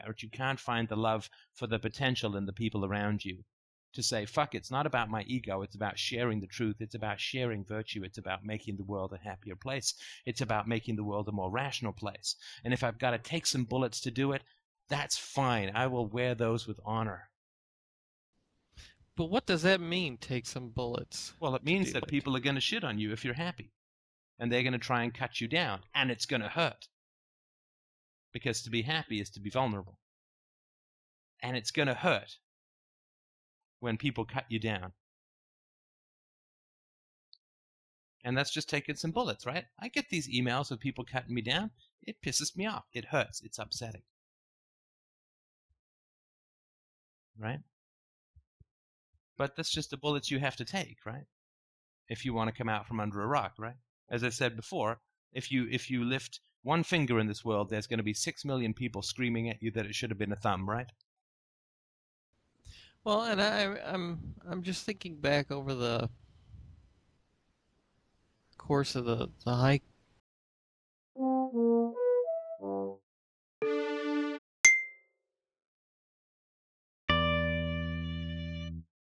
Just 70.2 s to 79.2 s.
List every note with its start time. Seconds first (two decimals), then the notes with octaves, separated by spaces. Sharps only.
71.18 C4
71.53 A#3
71.94 B4
72.26 E5
72.61 G2
73.62 D4 A4
74.65 C7
77.10 E2 D5